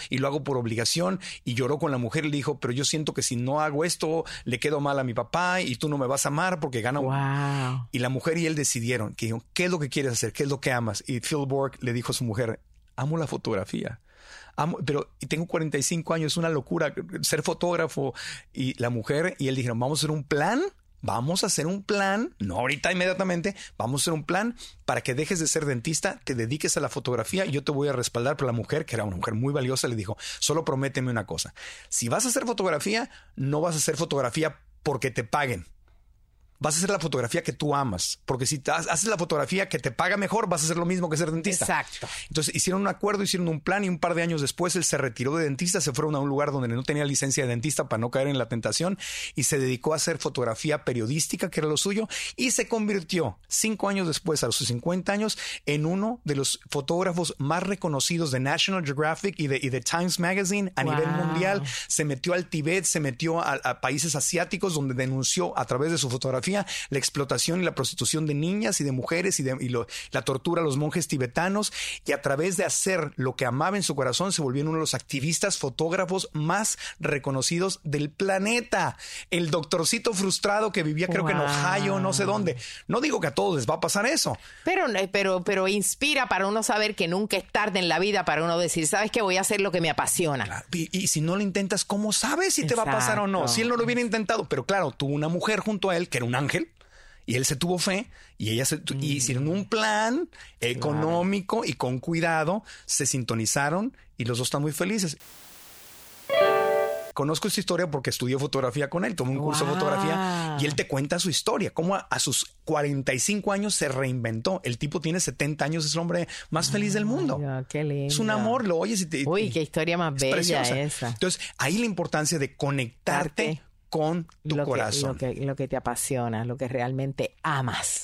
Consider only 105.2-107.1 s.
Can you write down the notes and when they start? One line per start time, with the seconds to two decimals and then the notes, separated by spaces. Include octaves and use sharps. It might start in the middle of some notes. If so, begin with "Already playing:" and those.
106.30 C#5
106.33 E5
106.37 D5
106.41 G4
106.45 A4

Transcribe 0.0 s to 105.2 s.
y lo hago por obligación y lloró con la mujer y le dijo, pero yo siento que si no hago esto le quedo mal a mi papá y tú no me vas a amar porque gana Wow. y la mujer y él decidieron que dijeron, ¿qué es lo que quieres hacer? ¿Qué es lo que amas? Y Phil Borg le dijo a su mujer, amo la fotografía. Amo, pero y tengo 45 años, es una locura ser fotógrafo. Y la mujer y él dijeron, vamos a hacer un plan. Vamos a hacer un plan, no ahorita inmediatamente, vamos a hacer un plan para que dejes de ser dentista, te dediques a la fotografía yo te voy a respaldar. Pero la mujer, que era una mujer muy valiosa, le dijo, solo prométeme una cosa. Si vas a hacer fotografía, no vas a hacer fotografía porque te paguen vas a hacer la fotografía que tú amas. Porque si te haces la fotografía que te paga mejor, vas a hacer lo mismo que ser dentista. Exacto. Entonces hicieron un acuerdo, hicieron un plan y un par de años después él se retiró de dentista, se fueron a un lugar donde no tenía licencia de dentista para no caer en la tentación y se dedicó a hacer fotografía periodística, que era lo suyo, y se convirtió cinco años después, a sus 50 años, en uno de los fotógrafos más reconocidos de National Geographic y de, y de Times Magazine a Wow. nivel mundial se metió al Tíbet, se metió a, a países asiáticos donde denunció a través de su fotografía la explotación y la prostitución de niñas y de mujeres y, de, y lo- la tortura a los monjes tibetanos y a través de hacer lo que amaba en su corazón se volvió uno de los activistas fotógrafos más reconocidos del planeta. El doctorcito frustrado que vivía creo que en. Ohio, no sé dónde. No digo que a todos les va a pasar eso. Pero, pero, pero inspira para uno saber que nunca es tarde en la vida para uno decir, ¿sabes qué? Voy a hacer lo que me apasiona. Y, y si no lo intentas, ¿cómo sabes si te va a pasar o no? Si él no lo hubiera intentado, pero claro, tuvo una mujer junto a él que era un ángel. Y él se tuvo fe y ella se, y hicieron un plan económico y con cuidado se sintonizaron y los dos están muy felices.